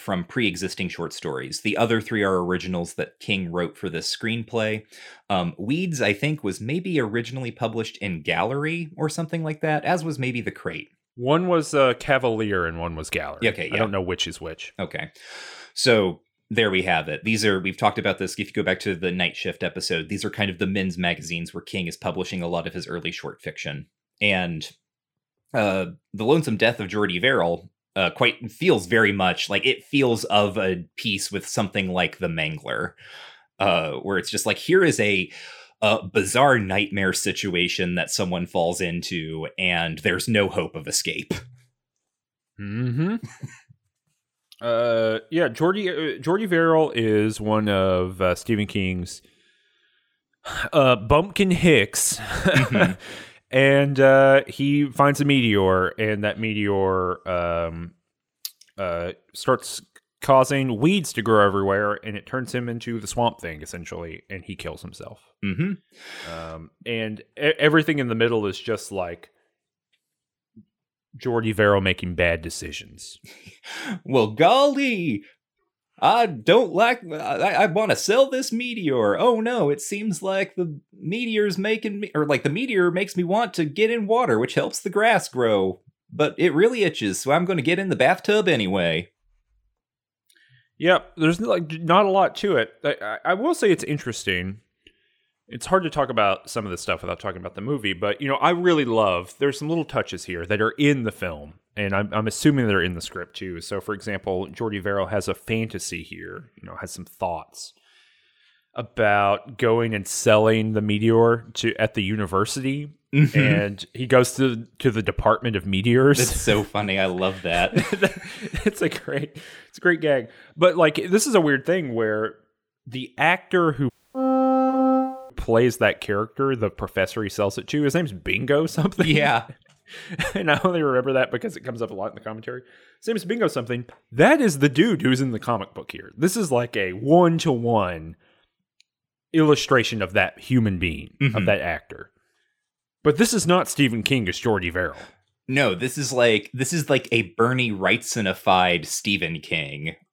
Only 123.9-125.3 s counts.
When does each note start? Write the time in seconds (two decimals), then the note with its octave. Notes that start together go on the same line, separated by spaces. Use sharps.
124.16 C4
124.73 C4